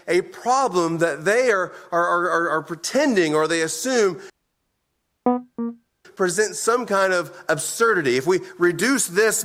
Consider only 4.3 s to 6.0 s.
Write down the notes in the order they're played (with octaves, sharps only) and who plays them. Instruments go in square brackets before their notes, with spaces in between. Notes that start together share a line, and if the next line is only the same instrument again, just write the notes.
[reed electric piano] B3
A#3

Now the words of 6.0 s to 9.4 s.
presents some kind of absurdity. If we reduce this